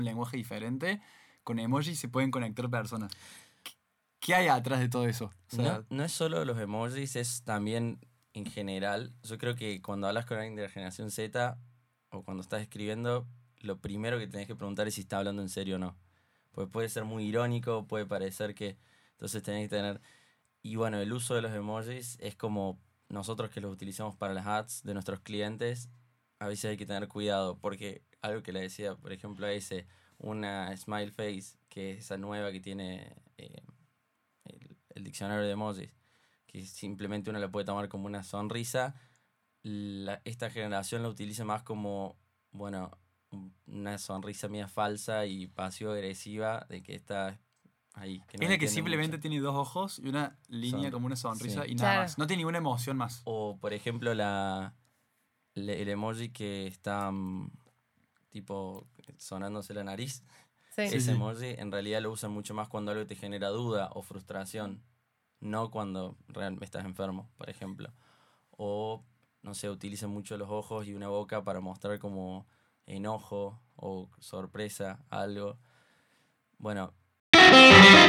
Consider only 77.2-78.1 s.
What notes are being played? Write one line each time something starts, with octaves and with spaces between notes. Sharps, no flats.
E4 F#4
C4
F#2 G3
G3
D#4 F4